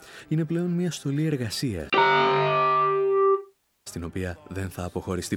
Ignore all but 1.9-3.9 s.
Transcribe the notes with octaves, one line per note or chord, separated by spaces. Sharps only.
G4 A#5